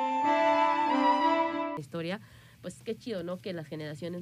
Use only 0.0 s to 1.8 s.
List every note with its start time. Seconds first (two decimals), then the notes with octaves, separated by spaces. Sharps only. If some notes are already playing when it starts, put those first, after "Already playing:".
Already playing: C4 A5
0.25 D4 E4
0.89 C4 D4 B5
1.21 D4 E4